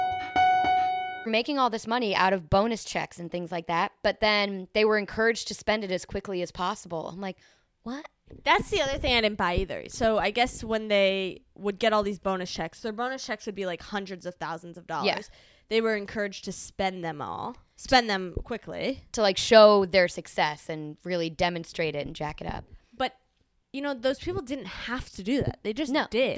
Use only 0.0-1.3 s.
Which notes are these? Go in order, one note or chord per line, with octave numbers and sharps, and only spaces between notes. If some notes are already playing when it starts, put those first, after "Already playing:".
Already playing: F#5
F#5
F#5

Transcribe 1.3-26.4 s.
making all this money out of bonus checks and things like that, but then they were encouraged to spend it as quickly as possible. I'm like, "What?" That's the other thing I didn't buy either. So I guess when they would get all these bonus checks, their bonus checks would be like hundreds of thousands of dollars. Yeah. They were encouraged to spend them all, spend them quickly. To like show their success and really demonstrate it and jack it up. But you know, those people didn't have to do that. They just No, did.